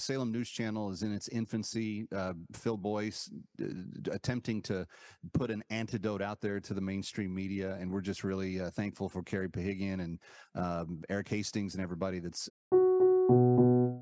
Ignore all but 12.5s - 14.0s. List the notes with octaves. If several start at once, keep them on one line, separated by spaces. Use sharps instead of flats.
F#4
F#4
B2
B2